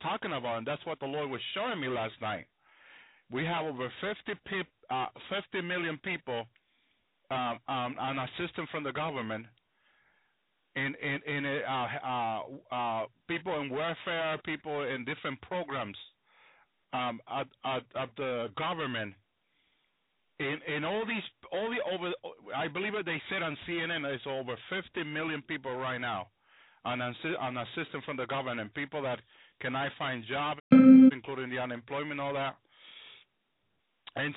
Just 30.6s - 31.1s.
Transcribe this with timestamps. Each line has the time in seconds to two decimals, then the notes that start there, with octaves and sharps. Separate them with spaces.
30.72 C4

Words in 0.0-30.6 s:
talking about, and that's what the Lord was showing me last night. We have over 50 peop, uh, 50 million people um, um, on assistance from the government, and and and uh, uh, uh, people in welfare, people in different programs um, at, at at the government. In in all these all the over, I believe what they said on CNN there's over 50 million people right now on on assistance from the government, people that cannot find job,